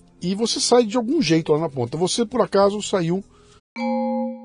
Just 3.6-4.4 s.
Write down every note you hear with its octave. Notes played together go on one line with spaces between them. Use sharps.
A#3 C5 G#5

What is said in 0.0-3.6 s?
e você sai de algum jeito lá na ponta. Você, por acaso, saiu,